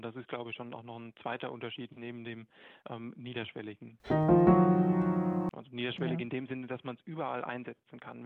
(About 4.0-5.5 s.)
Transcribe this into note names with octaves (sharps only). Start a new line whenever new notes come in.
D#3 D#4
F3 F4
F#3 F#4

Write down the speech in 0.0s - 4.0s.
Das ist, glaube ich, schon auch noch ein zweiter Unterschied neben dem ähm, Niederschwelligen.